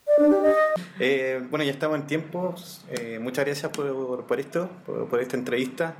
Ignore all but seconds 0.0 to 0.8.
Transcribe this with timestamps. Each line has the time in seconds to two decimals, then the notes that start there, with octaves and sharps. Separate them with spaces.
0.08 D5
0.19 D4
0.30 G4
0.42 D#5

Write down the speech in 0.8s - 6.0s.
Eh, bueno, ya estamos en tiempo. Eh, muchas gracias por, por esto, por, esta entrevista.